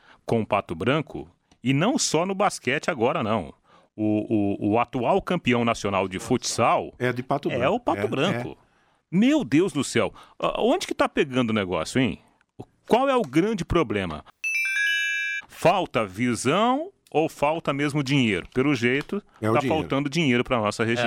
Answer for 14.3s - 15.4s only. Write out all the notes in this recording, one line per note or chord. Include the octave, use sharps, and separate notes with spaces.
E7
D7
G6
G#6
F#7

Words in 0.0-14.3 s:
com Pato Branco, e não só no basquete agora, não. O, o, o atual campeão nacional de futsal É de Pato Branco. é o Pato É, Branco. Meu Deus do céu. Ah, Onde que tá pegando o negócio, hein? Qual é o grande problema?